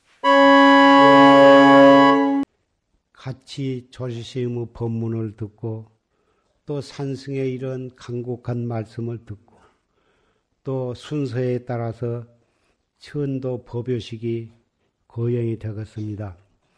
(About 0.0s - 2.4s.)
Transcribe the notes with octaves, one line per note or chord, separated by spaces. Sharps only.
C#4 C#5 B5
C#3 A4